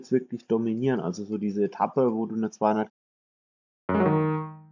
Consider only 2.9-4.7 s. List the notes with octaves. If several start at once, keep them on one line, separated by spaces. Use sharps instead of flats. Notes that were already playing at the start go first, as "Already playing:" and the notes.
F#2
G#3
F#3
D#3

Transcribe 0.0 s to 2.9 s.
jetzt wirklich dominieren. Also so diese Etappe, wo du eine 200